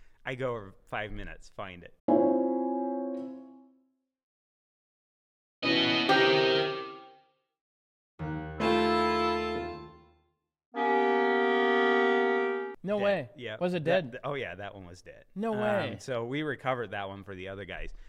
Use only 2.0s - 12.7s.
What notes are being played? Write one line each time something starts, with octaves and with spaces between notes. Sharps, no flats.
C4 E4 F4 C5 C#5 G#5
E3 B3 C#4 E4 F#4 D#5
C3 G4 A#4 G5
D#2 F#6
A3 E4 F4 G4 G5 A5 C6
A#3 B3 C#4 G4